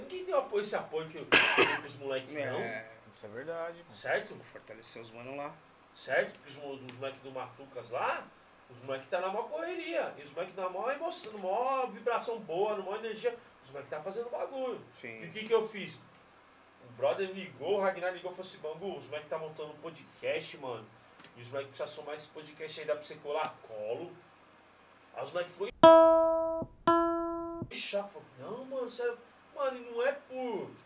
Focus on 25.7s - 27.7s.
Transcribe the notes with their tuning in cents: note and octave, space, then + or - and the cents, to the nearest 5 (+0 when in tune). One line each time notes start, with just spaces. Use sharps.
E4 -20
E4 +30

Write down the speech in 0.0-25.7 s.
ninguém deu apoio, esse apoio que eu dei pros moleques, não. É, Isso é verdade. Certo? fortalecer os manos lá. Certo? Porque os, os moleques do Matucas lá, os moleques tá na maior correria. E os moleques na maior emoção, na maior vibração boa, na maior energia. Os moleques tá fazendo bagulho. E o Sim. que, que eu fiz? O brother ligou, o Ragnar ligou e falou assim, Bangu, os moleques tá montando um podcast, mano. E os moleques precisam somar esse podcast aí, dá pra você colar colo. Aí os moleques foram